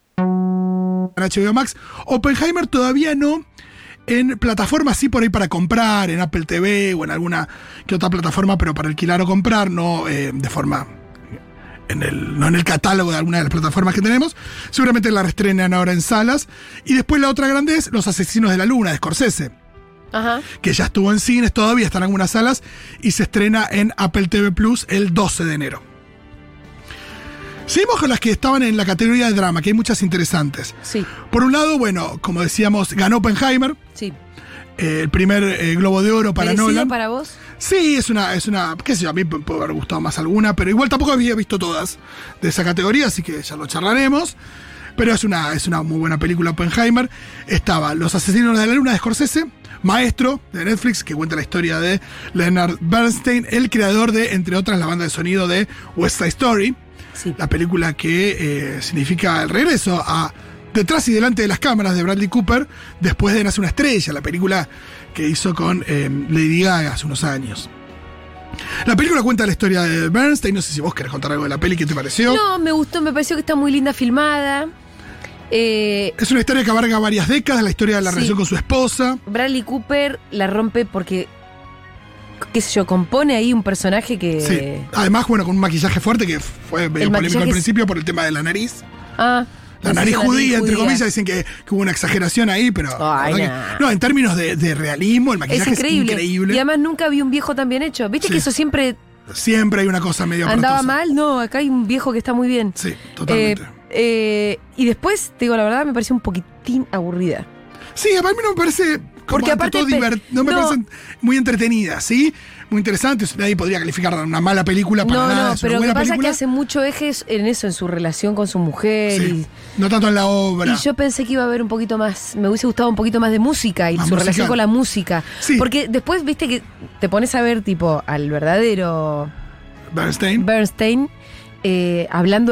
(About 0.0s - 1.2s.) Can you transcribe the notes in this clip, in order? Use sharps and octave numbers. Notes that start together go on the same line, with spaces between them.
F#3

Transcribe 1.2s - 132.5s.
en HBO Max, Oppenheimer todavía no. En plataformas sí por ahí para comprar, en Apple TV o en alguna que otra plataforma, pero para alquilar o comprar, no eh, de forma en el, no en el catálogo de alguna de las plataformas que tenemos. Seguramente la reestrenan ahora en salas. Y después la otra grande es Los Asesinos de la Luna, de Scorsese, Ajá. que ya estuvo en cines, todavía está en algunas salas, y se estrena en Apple TV Plus el 12 de enero. Seguimos con las que estaban en la categoría de drama, que hay muchas interesantes. Sí, Por un lado, bueno, como decíamos, ganó Oppenheimer, sí. eh, el primer eh, Globo de Oro para ¿Merecido Nolan. para vos? Sí, es una, es una, qué sé yo, a mí me puede haber gustado más alguna, pero igual tampoco había visto todas de esa categoría, así que ya lo charlaremos. Pero es una, es una muy buena película Oppenheimer. Estaba Los Asesinos de la Luna de Scorsese, Maestro de Netflix, que cuenta la historia de Leonard Bernstein, el creador de, entre otras, la banda de sonido de West Side Story, Sí. la película que eh, significa el regreso a detrás y delante de las cámaras de Bradley Cooper después de Nace una estrella, la película que hizo con eh, Lady Gaga hace unos años. La película cuenta la historia de Bernstein, no sé si vos querés contar algo de la peli, ¿qué te pareció? No, me gustó, me pareció que está muy linda filmada. Eh, Es una historia que abarca varias décadas, la historia de la Sí. relación con su esposa. Bradley Cooper la rompe porque, qué sé yo, compone ahí un personaje que... Sí. Además, bueno, con un maquillaje fuerte que fue medio El polémico al es- principio por el tema de la nariz. Ah, La nariz judía, entre judía. comillas, dicen que, que hubo una exageración ahí, pero. Ay, que- no. en términos de, de realismo, el maquillaje es increíble. increíble. Y además nunca vi un viejo tan bien hecho. ¿Viste Sí. que eso siempre Siempre hay una cosa medio andaba aparatosa. mal? No, acá hay un viejo que está muy bien. Sí, totalmente. Eh, eh, y después, te digo la verdad, me pareció un poquitín aburrida. sí, a mí no me parece. como Porque aparte todo no me no. parecen muy entretenidas, ¿sí? Muy interesantes. Nadie podría calificar una mala película para no, nada. no, es pero lo que pasa es que película. hace mucho ejes en eso, en su relación con su mujer. Sí, no tanto en la Y, obra. y yo pensé que iba a haber un poquito más, me hubiese gustado un poquito más de música y Más su relación con la música. Sí. Porque después, viste que te pones a ver, tipo, al verdadero Bernstein. Bernstein eh, hablando